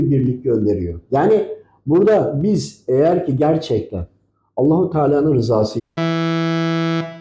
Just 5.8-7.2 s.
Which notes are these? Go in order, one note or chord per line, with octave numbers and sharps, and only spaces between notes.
E3